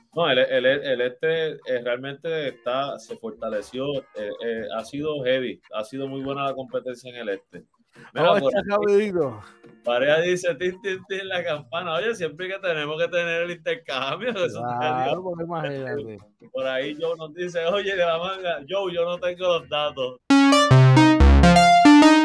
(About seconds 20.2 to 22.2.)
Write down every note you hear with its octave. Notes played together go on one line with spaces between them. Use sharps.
C#4
D5
C3
D#4
C#2
F3
F5
D4
D#4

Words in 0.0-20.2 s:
No, el, el, el este eh, realmente está, se fortaleció, eh, eh, ha sido heavy, ha sido muy buena la competencia en el este. Mira, por Pareja dice, tin, tin, tin, la campana. Oye, siempre que tenemos que tener el intercambio. Claro, por, ahí Joe nos dice, oye, de la manga, Joe, yo no tengo los datos,